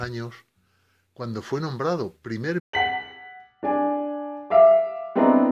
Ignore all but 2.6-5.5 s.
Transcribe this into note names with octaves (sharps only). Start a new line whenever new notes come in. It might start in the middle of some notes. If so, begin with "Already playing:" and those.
F#5 B6 F#7
D4 D5 G#5
E5 F5 D6
B3 C4 D4 E4 D#5 A#5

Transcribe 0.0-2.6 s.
años cuando fue nombrado primer